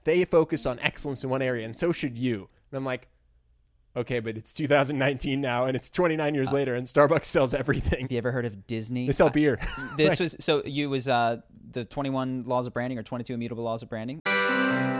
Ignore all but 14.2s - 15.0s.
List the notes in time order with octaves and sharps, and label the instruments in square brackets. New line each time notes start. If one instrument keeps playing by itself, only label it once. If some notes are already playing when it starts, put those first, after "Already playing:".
[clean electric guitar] G3 B4 D5
C4
C3